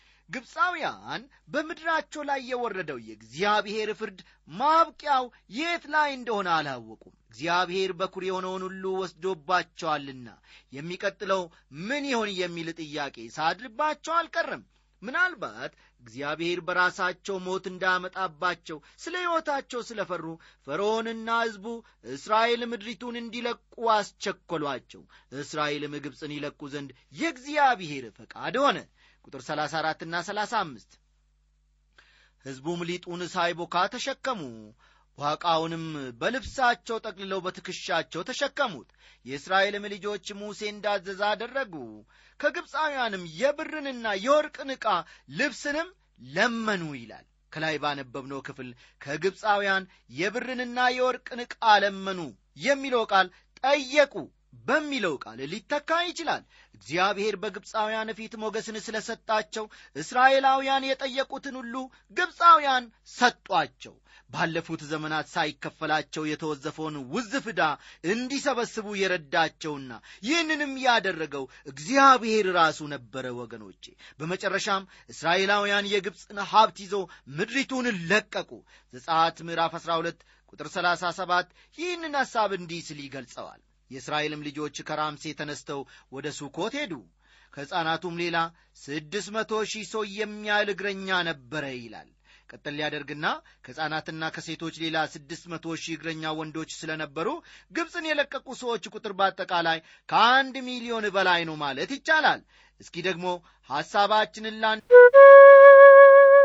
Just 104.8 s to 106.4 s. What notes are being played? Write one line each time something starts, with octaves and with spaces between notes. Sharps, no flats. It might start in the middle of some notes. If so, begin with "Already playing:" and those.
B4
C#5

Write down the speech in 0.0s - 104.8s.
ግብፃውያን በምድራቸው ላይ የወረደው የእግዚአብሔር ፍርድ ማብቂያው የት ላይ እንደሆነ አላወቁም። እግዚአብሔር በኩር የሆነውን ሁሉ ወስዶባቸዋልና የሚቀጥለው ምን ይሆን የሚል ጥያቄ ሳድርባቸው አልቀርም ምናልባት እግዚአብሔር በራሳቸው ሞት እንዳመጣባቸው ስለ ሕይወታቸው ስለ ፈሩ ፈርዖንና ሕዝቡ እስራኤል ምድሪቱን እንዲለቁ አስቸኰሏቸው እስራኤልም ግብፅን ይለቁ ዘንድ የእግዚአብሔር ፈቃድ ሆነ። ቁጥር 34 ና 35 ሕዝቡም ሊጡን ሳይቦካ ተሸከሙ ዋቃውንም በልብሳቸው ጠቅልለው በትከሻቸው ተሸከሙት። የእስራኤልም ልጆች ሙሴ እንዳዘዘ አደረጉ። ከግብፃውያንም የብርንና የወርቅን ዕቃ ልብስንም ለመኑ ይላል። ከላይ ባነበብነው ክፍል ከግብፃውያን የብርንና የወርቅን ዕቃ ለመኑ የሚለው ቃል ጠየቁ በሚለው ቃል ሊተካ ይችላል። እግዚአብሔር በግብፃውያን ፊት ሞገስን ስለ ሰጣቸው እስራኤላውያን የጠየቁትን ሁሉ ግብፃውያን ሰጧቸው። ባለፉት ዘመናት ሳይከፈላቸው የተወዘፈውን ውዝፍ ዕዳ እንዲሰበስቡ የረዳቸውና ይህንንም ያደረገው እግዚአብሔር ራሱ ነበረ ወገኖቼ። በመጨረሻም እስራኤላውያን የግብፅን ሀብት ይዘው ምድሪቱን ለቀቁ። ዘጻት ምዕራፍ 12 ቁጥር 37 ይህንን ሐሳብ እንዲህ ስል ይገልጸዋል የእስራኤልም ልጆች ከራምሴ ተነስተው ወደ ሱኮት ሄዱ። ከሕፃናቱም ሌላ ስድስት መቶ ሺህ ሰው የሚያህል እግረኛ ነበረ ይላል። ቀጠል ሊያደርግና ከሕፃናትና ከሴቶች ሌላ ስድስት መቶ ሺህ እግረኛ ወንዶች ስለነበሩ ግብፅን የለቀቁ ሰዎች ቁጥር በአጠቃላይ ከአንድ ሚሊዮን በላይ ነው ማለት ይቻላል። እስኪ ደግሞ ሐሳባችንን